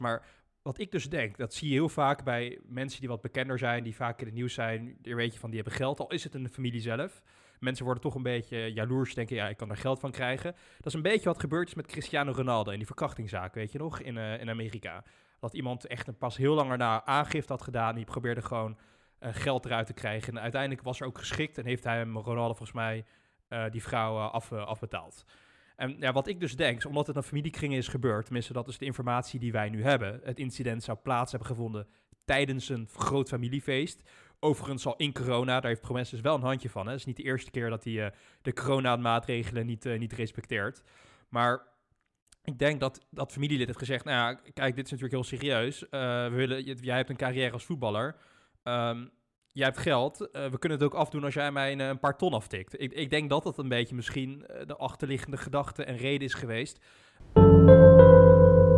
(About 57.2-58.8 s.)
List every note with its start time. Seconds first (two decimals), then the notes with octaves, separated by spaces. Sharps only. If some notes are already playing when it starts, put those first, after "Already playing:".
57.36 G1 F#2 E3 A4
57.68 C5
57.99 B4